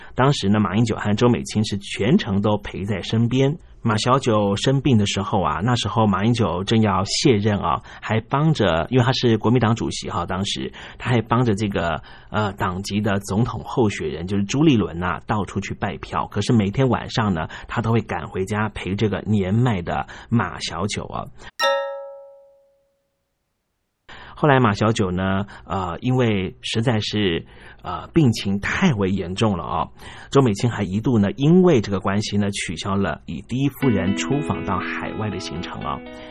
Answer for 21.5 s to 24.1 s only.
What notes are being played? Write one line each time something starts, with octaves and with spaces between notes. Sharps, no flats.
C#5 D#5 G#5 A#5 E6 A#6